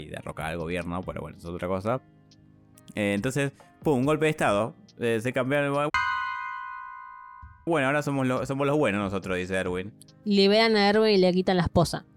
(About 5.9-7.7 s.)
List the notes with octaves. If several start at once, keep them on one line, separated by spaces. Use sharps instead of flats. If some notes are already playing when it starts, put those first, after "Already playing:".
B5 C6 D#6 F#6 G6 C7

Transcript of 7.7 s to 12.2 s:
Bueno, ahora somos, somos los buenos nosotros, dice Erwin. Liberan a Erwin y le quitan la esposa.